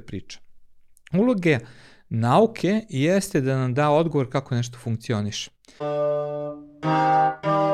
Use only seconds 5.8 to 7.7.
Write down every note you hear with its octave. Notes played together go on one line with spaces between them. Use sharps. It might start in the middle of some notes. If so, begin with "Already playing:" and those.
Already playing: D3
C3 D#3
D#3 G3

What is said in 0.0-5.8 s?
priča. Uloge nauke jeste da nam da odgovor kako nešto funkcioniše.